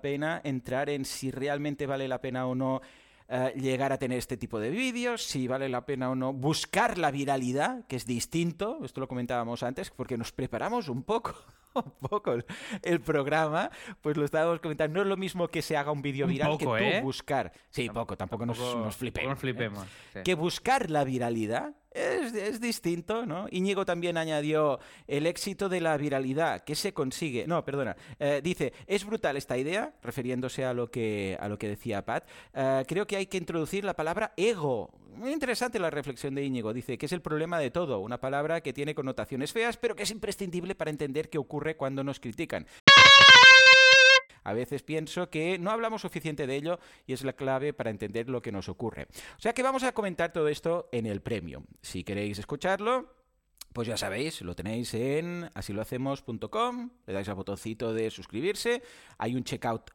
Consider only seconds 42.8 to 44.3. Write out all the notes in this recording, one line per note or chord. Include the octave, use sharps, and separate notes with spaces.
C#5
C5
C#5
C#5
C5
B4
C5